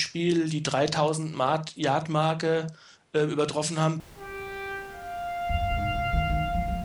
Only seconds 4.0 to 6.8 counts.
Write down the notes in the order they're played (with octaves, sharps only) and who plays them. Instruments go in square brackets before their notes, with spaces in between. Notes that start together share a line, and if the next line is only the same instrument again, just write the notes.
[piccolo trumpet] G4
F5
[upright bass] F2
G2
B2
G#2
C3
D#3
D#3
F3
F3